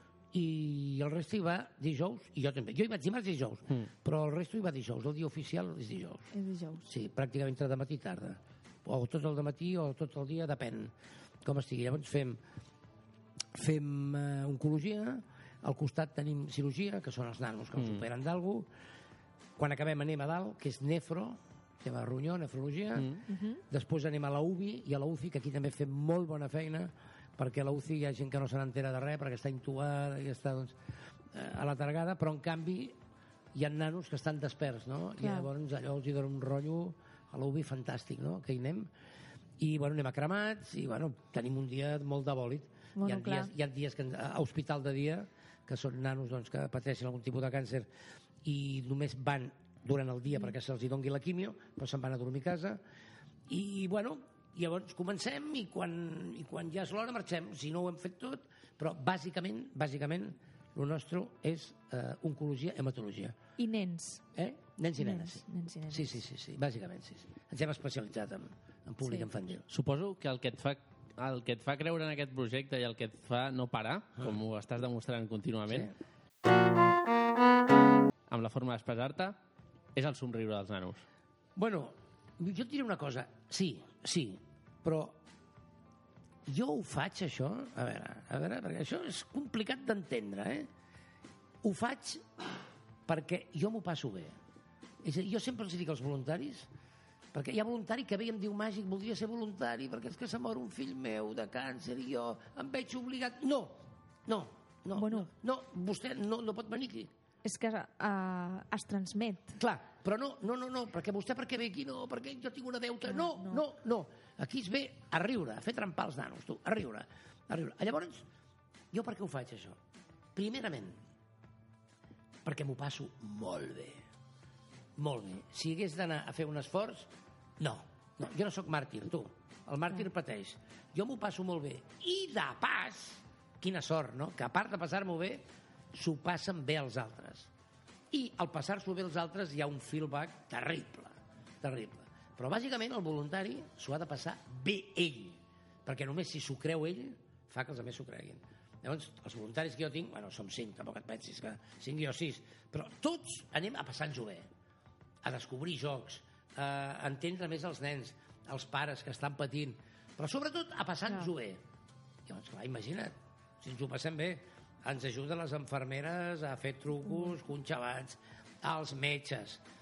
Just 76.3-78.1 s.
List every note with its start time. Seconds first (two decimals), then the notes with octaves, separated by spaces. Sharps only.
76.45 A#2 F3 A#3 F#4
76.77 F4
77.07 A#3
77.38 B3
77.69 C#3 G#3 B3 C#4